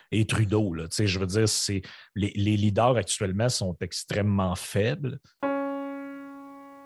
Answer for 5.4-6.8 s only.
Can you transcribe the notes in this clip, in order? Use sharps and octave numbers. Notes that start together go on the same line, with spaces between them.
C#4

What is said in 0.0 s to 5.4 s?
Et Trudeau, là, je veux dire, les, les leaders actuellement sont extrêmement faibles.